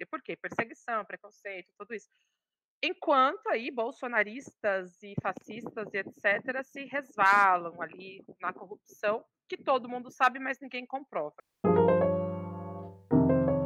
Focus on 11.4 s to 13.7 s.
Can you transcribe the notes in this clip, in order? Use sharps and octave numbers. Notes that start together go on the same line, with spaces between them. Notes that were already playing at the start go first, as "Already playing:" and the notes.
G2 F3 G#4
A#4
C5
C#5
F2 C3 D#3 A#4
C5
C#5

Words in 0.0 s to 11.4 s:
Por quê? Perseguição, preconceito, tudo isso. Enquanto aí bolsonaristas e fascistas e etc. se resvalam ali na corrupção, que todo mundo sabe, mas ninguém comprova.